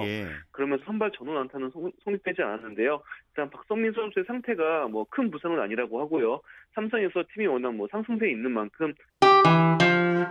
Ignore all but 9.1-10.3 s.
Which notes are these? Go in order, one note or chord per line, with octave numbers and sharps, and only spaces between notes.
G4
E3
F3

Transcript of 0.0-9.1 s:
예. 그러면서 선발 전원 안타는 성립되지 않았는데요. 일단 박성민 선수의 상태가 뭐 큰 부상은 아니라고 하고요. 삼성에서 팀이 워낙 뭐 상승세에 있는 만큼